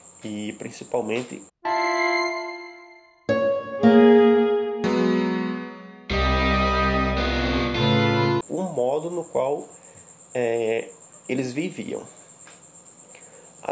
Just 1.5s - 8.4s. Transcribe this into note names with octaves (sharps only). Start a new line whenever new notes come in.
E4 F4 A5 C7
C#5
A#3 G#4
F#3 G#3 B3
C2 G3 D#5
B3 F4
A2 C#3 F4 A4 B4